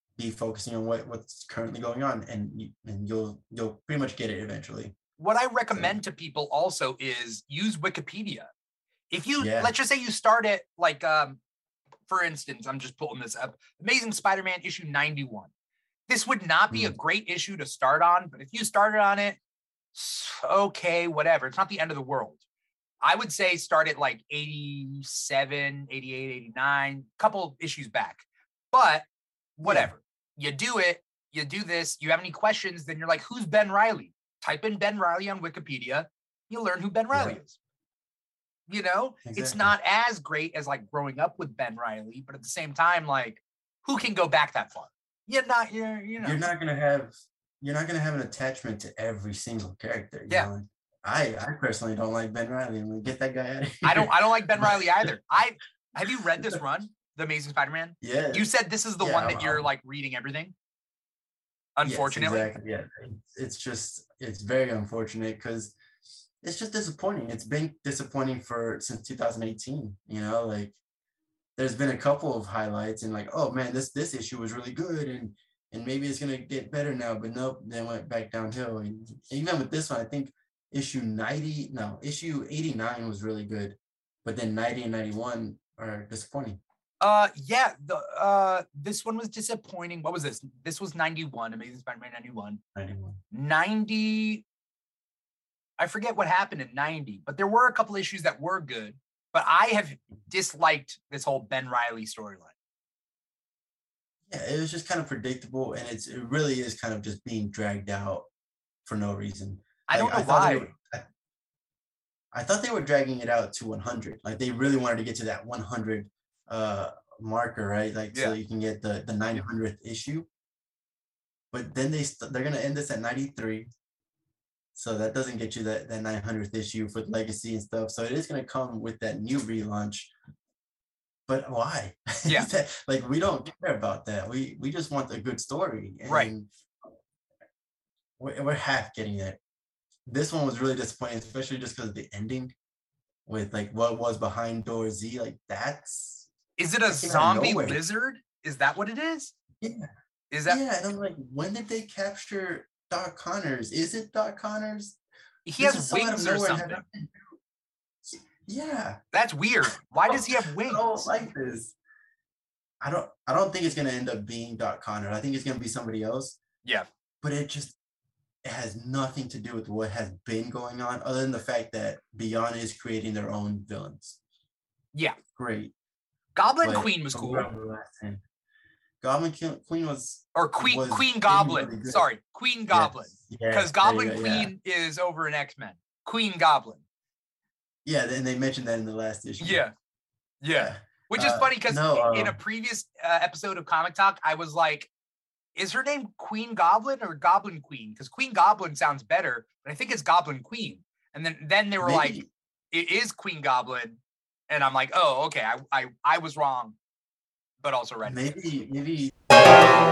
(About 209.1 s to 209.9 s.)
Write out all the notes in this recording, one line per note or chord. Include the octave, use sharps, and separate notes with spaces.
C5 C#5 D#5 G#5
F3 E4 G4
E3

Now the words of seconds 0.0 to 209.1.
be focusing on what what's currently going on, and you, and you'll you'll pretty much get it eventually. what I recommend to people also is use Wikipedia. If you Yeah. let's just say you start at like um for instance, I'm just pulling this up. Amazing Spider-Man issue 91. This would not be a great issue to start on, but if you started on it, okay, whatever. It's not the end of the world. I would say start at like 87, 88, 89, couple issues back. But whatever. You do it, you do this, you have any questions, then you're like, who's Ben Riley? Type in Ben Riley on Wikipedia, you learn who Ben Riley is. You know, it's not as great as like growing up with Ben Riley, but at the same time, like, who can go back that far? You're not, you're, you know, You're not gonna have you're not gonna have an attachment to every single character. you Yeah. know? I I personally don't like Ben Riley. I'm like, get that guy out of here. I don't, I don't like Ben Riley either. I have you read this run, The Amazing Spider-Man? Yeah. You said this is the Yeah, one I'm- that you're I'm- like reading everything. Yes, Unfortunately, exactly. Yeah. It's- just it's very unfortunate because it's just disappointing. It's been disappointing for since 2018. You know, like there's been a couple of highlights and like, oh man, this this issue was really good and and maybe it's gonna get better now, but nope, then went back downhill. And even with this one, I think issue 90, no, issue 89 was really good, but then 90 and 91 are disappointing. Uh yeah, the uh this one was disappointing. What was this? This was 91, Amazing Spider-Man 91. 91. 90 I forget what happened in 90, but there were a couple issues that were good, but I have disliked this whole Ben Riley storyline. Yeah, it was just kind of predictable, and it's it really is kind of just being dragged out for no reason. I don't Like, know they why. were- I, I thought they were dragging it out to 100. Like they really wanted to get to that 100 uh marker, right? Like Yeah. so you can get the the 900th issue. But then they st- they're gonna end this at 93. So that doesn't get you that, that 900th issue for legacy and stuff. So it is gonna come with that new relaunch. But why? Yeah. like we don't care about that. We we just want a good story. Right. We're, we're half getting it. This one was really disappointing, especially just because of the ending with like what was behind door Z. Like that's Is it a That came out of zombie lizard? Is that what it is? yeah. Is that yeah, and I'm like, when did they capture Doc Connors? Is it Doc Connors? he This has is so out of wings or nowhere and had something? nothing to do- Yeah, That's weird. Why does he have I wings? don't like this. I don't. I don't think it's gonna end up being Doc Connors. I think it's gonna be somebody else. Yeah. But it just it has nothing to do with what has been going on, other than the fact that Beyond is creating their own villains. Yeah. Great. Goblin but Queen was cool. what I last time- Goblin Queen was Or Queen was Queen Goblin. really. Sorry, Queen Goblin. Yes, yeah, Because there you Goblin go, yeah. Queen is over in X-Men. Queen Goblin. Yeah, and they mentioned that in the last issue. Yeah. Yeah. Which is Uh, funny because no, in a um, previous uh, episode of Comic Talk, I was like, is her name Queen Goblin or Goblin Queen? Because Queen Goblin sounds better, but I think it's Goblin Queen. And then then they were like, it is Queen Goblin. And I'm like, oh, okay. I I, I was wrong, but also right. Maybe maybe